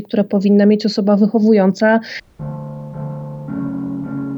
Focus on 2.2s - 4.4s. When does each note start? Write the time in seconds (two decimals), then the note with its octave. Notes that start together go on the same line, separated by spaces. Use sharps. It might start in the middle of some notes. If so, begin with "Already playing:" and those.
2.39 D3 F3 A3
2.94 D3 F3 A3
3.48 C#3 F#3 A3 C#4
4.02 C#3 F#3 A3 C#4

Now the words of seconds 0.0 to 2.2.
które powinna mieć osoba wychowująca